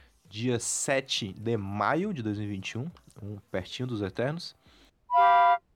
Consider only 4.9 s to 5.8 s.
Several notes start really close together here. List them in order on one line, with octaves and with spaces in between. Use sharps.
B5 F5 G4